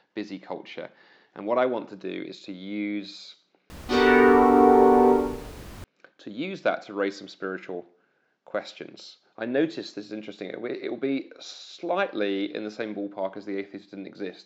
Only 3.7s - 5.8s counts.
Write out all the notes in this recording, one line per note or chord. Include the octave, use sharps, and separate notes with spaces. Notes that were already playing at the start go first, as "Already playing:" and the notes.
B3 D4 F#4 G4 A4 A#4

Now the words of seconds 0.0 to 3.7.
busy culture. And what I want to do is to use